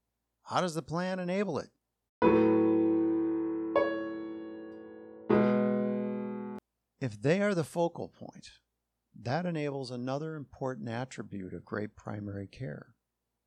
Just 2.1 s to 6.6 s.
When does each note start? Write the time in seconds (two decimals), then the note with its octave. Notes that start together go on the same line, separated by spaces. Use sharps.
2.22 A2 F#3 A3 B4
3.76 C#5
5.29 B2 G#3